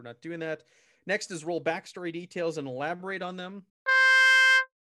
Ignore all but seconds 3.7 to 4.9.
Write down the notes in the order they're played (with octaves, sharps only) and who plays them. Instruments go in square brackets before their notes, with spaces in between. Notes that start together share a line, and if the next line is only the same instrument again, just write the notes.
[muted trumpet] C5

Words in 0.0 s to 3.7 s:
We're not doing that. Next is roll backstory details and elaborate on them.